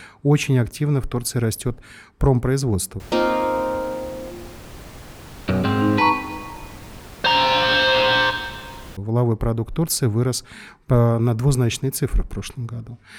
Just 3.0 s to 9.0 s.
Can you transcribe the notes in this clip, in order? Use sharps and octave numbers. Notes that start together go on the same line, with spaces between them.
A#3 C4 D#4 F4
B1 F#2
G#2 C4
D#4
B4 A5 A#5 C#6
C5 A#5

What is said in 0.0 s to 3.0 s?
очень активно в Турции растет промпроизводство.